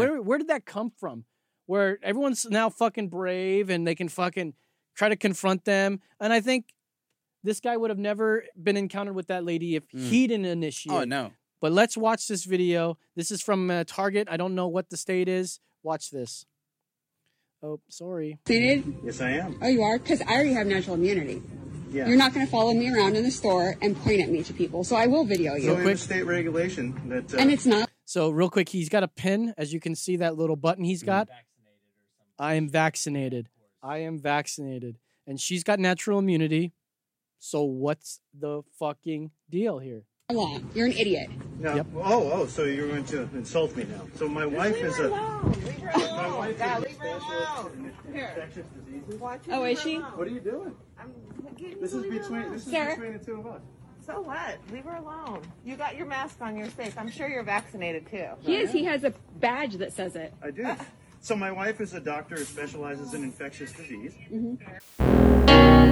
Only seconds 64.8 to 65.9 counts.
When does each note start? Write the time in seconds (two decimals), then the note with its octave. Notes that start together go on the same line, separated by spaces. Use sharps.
65.00 E1 C2
65.48 B2 D#3 C#4